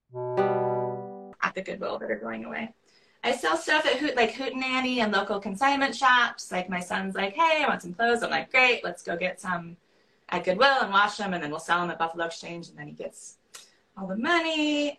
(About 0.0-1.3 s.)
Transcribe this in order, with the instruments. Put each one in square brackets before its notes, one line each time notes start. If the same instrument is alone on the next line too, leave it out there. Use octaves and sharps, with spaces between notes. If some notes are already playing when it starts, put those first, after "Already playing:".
[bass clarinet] B2
[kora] G3 B3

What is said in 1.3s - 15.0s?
at the Goodwill that are going away. I sell stuff at Hoot like Hootenanny and local consignment shops. Like my son's like, hey, I want some clothes. I'm like, great, let's go get some at Goodwill and wash them, and then we'll sell them at Buffalo Exchange, and then he gets all the money.